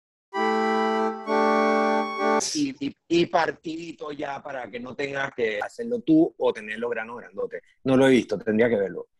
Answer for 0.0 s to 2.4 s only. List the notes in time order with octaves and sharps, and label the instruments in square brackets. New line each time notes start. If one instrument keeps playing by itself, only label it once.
[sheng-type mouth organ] A3 E4 G4 B5
A3 D4 G4 C#6
A3 D4 G4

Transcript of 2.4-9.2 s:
Y, y- y partidito ya para que no tengas que hacerlo tú o tener los granos grandotes. No lo he visto, tendría que verlo.